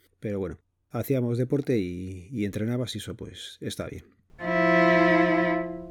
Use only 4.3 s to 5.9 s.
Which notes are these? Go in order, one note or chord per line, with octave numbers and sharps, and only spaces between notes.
F3 E4